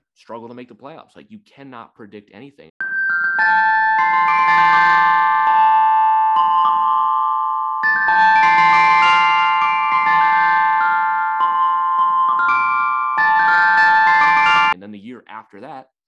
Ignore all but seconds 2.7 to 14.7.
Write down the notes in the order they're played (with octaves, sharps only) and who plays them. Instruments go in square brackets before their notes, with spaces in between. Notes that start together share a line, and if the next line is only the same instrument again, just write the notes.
[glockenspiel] G6
F6
G6
A5 A6
C6 C7
C6 C7
D6 D7
C6 C7
A5 A6
G6
D6
C6
A5
C6
D6
A6
G6
A5 A6
D7
C6 C7
C6 C7
D6 D7
C6 C7
F6 F7
D6 D7
C6 C7
A5 A6
G6
F6
C6
C6
D6
F6
D6 D7
A5 A6
G6
F6
A5 A6
C6 C7
D6 D7
D6 D7
F6 F7
D6 D7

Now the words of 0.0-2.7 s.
struggle to make the playoffs. Like you cannot predict anything.